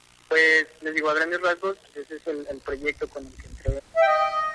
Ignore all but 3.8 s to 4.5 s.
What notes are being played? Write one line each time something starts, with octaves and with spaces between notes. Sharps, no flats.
E5
G5
D#5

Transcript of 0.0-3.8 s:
pues les digo a grandes rasgos, ese es el, el proyecto con el que entré